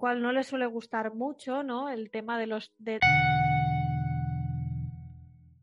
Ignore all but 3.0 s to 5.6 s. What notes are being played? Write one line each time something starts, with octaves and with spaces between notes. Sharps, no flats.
E1 D3 F#5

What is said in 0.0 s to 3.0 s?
cual no le suele gustar mucho, ¿no? El tema de los, de,